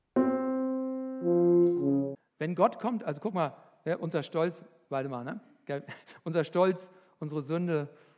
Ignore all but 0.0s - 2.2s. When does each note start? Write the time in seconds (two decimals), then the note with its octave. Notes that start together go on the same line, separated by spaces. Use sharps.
0.16 C4
1.23 F3
1.79 C#3